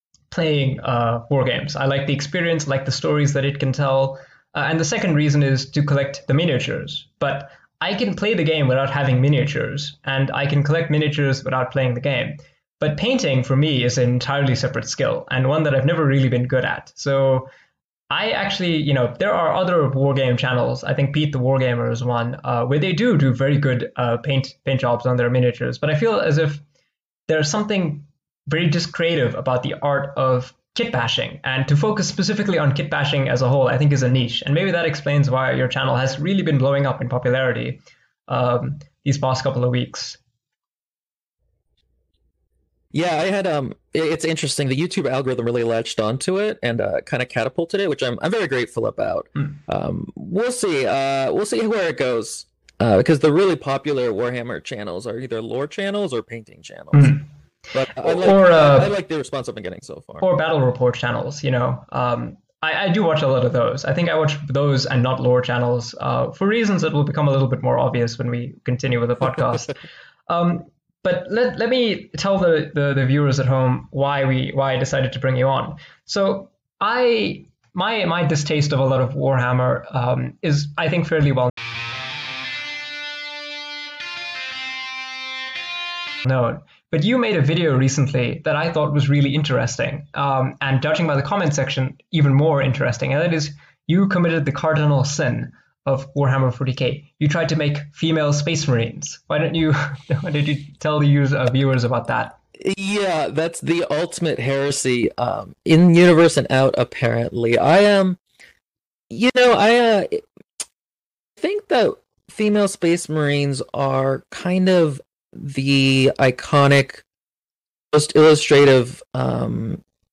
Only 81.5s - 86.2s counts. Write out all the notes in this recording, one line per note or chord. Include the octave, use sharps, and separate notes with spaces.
A#2
A#2
C3
D3
A#2
C3
D4
F4
F4
C4
C4
F4
D4